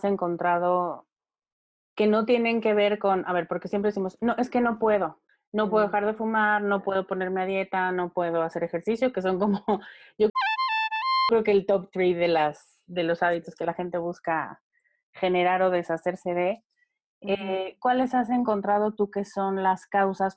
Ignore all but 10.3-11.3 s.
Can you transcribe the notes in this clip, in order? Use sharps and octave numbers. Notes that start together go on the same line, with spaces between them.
C6
G5
A5
C6
A5
A5
C6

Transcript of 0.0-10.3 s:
encontrado que no tienen que ver con, a ver, porque siempre decimos, no, es que no puedo, no puedo dejar de fumar, no puedo ponerme a dieta, no puedo hacer ejercicio, que son como, yo